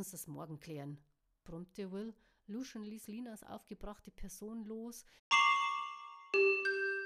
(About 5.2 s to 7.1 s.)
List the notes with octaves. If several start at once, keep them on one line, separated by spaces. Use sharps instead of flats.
A#5 C#6 D6 C7 E7 F#7
G4
G6